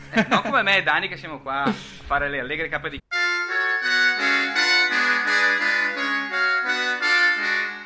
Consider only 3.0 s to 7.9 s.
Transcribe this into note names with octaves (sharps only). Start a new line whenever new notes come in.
F4 A4 F5
F#4 A4 C#5
B3 F#4 C#5 F#5
G#3 C#4 F#4 A4 F5
D4 F4 B4 F#5
G#3 B3 D4 G#4 C#5
G#3 D4 G#4 B4 D5
G#3 D4 F4 B4
G#3 C#4 G#4 C#5
F#4 C#5 F5
B3 D4 F#4 B4 F#5
D4 F4 A4 D5 F5
G#3 D4 F#4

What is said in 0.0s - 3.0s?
Eh, non come me e Dani che siamo qua a fare le allegre cape di